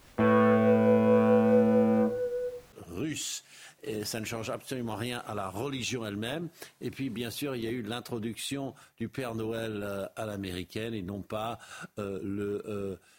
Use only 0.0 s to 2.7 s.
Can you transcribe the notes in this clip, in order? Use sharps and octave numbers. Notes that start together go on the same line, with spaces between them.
A2 B4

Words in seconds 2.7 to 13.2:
russe. Et ça ne change absolument rien à la religion elle-même. Et puis, bien sûr, il y a eu l'introduction du Père Noël à l'américaine et non pas le